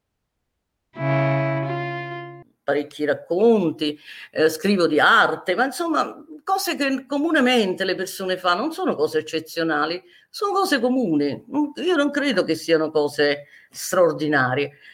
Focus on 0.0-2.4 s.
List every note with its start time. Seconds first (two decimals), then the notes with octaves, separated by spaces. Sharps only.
0.98 C#3 E4
1.65 F4